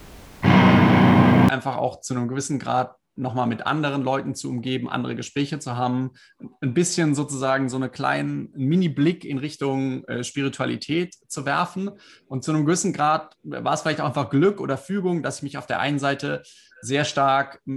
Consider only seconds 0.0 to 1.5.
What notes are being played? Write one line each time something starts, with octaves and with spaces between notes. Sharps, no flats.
G2 B2 D#3 F#3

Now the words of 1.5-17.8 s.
einfach auch zu einem gewissen Grad nochmal mit anderen Leuten zu umgeben, andere Gespräche zu haben, ein bisschen sozusagen so eine kleinen Mini-Blick in Richtung äh, Spiritualität zu werfen. Und zu einem gewissen Grad war es vielleicht auch einfach Glück oder Fügung, dass ich mich auf der einen Seite sehr stark